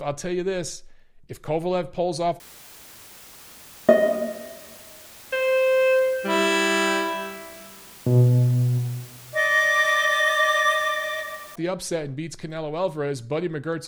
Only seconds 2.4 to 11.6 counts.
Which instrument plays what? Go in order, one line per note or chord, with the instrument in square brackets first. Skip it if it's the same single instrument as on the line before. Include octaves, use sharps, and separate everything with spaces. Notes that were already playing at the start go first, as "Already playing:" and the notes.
[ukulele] D#5
[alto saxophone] C5
[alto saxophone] G3 [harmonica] E4
[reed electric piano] B2
[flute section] D5 D#5 D6